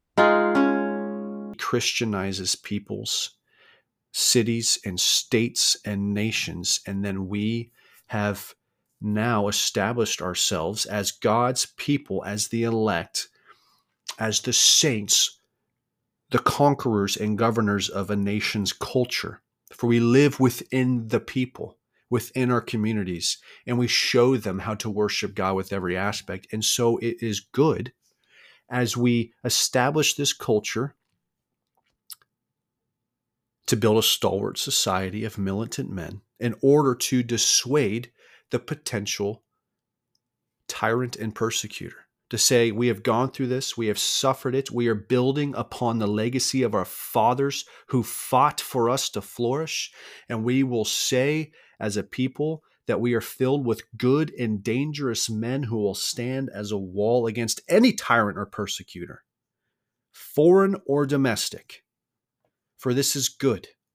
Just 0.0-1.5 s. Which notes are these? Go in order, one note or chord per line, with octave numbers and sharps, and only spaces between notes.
G#3 D#4 F4 G#4
C#4 C#5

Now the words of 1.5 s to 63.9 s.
Christianizes peoples, cities, and states and nations. And then we have now established ourselves as God's people, as the elect, as the saints, the conquerors and governors of a nation's culture. For we live within the people, within our communities, and we show them how to worship God with every aspect. And so it is good as we establish this culture to build a stalwart society of militant men in order to dissuade the potential tyrant and persecutor. To say, we have gone through this, we have suffered it, we are building upon the legacy of our fathers who fought for us to flourish, and we will say as a people that we are filled with good and dangerous men who will stand as a wall against any tyrant or persecutor, foreign or domestic. For this is good,